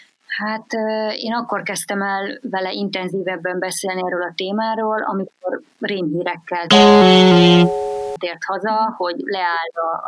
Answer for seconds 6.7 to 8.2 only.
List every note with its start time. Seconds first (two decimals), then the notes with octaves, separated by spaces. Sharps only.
6.71 G#3 G#4 C#5 F#5 A5
7.01 F#3
7.31 F3